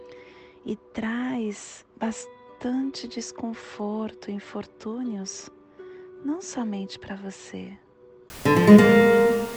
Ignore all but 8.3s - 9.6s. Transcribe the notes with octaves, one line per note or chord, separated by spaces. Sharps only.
D3
F3
G#3
A#3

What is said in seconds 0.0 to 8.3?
e traz bastante desconforto, infortúnios, não somente para você,